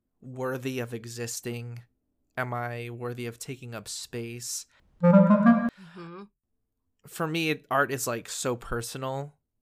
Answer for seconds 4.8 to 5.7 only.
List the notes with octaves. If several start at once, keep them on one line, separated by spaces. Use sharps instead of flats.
F3
G3
G#3
A#3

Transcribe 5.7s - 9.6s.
Mm-hmm. For me, art is like so personal